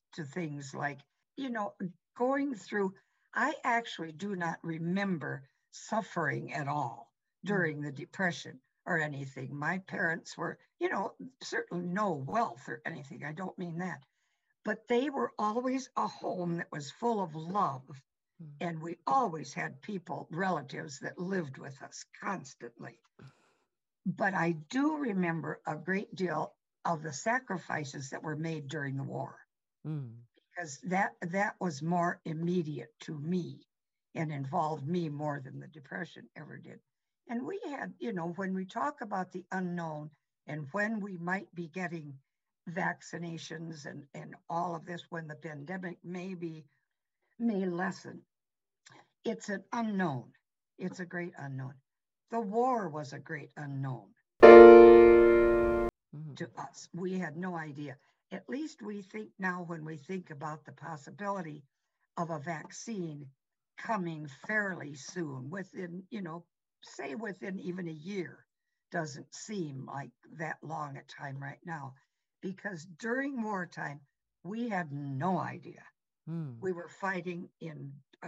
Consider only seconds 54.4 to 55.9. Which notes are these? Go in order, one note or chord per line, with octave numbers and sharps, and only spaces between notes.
A#3 F4 A4 D5 D#5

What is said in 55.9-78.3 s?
mm-hmm. to us. We had no idea. At least we think now when we think about the possibility of a vaccine coming fairly soon, within, you know, say within even a year doesn't seem like that long a time right now because during wartime we had no idea hmm. we were fighting in,